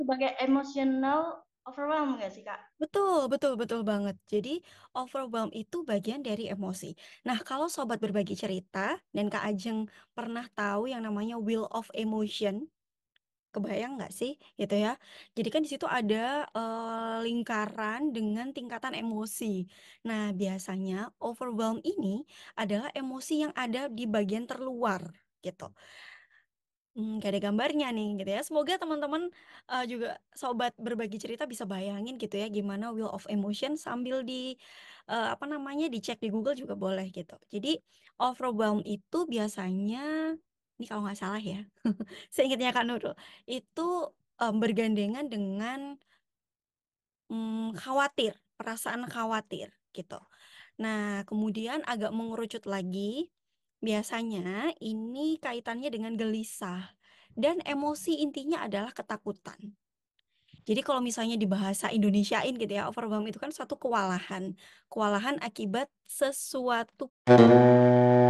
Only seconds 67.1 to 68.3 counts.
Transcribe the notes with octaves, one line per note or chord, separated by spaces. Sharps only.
B2
A#2
B2